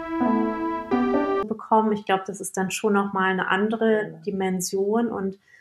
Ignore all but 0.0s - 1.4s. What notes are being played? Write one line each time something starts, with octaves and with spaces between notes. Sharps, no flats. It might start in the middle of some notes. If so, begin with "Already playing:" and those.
Already playing: E4
B3
A3
B3 G4
D4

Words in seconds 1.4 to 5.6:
bekommen. Ich glaube, das ist dann schon noch mal eine andere Dimension und